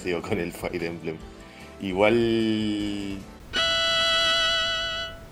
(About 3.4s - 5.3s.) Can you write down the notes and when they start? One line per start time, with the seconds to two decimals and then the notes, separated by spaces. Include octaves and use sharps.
3.54 E5 F#6